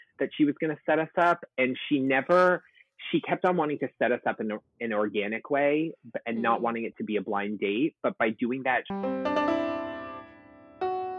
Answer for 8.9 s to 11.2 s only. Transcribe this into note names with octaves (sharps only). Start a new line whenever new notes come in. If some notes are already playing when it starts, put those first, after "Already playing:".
Already playing: G3
C4
D4
D4
E4
F#4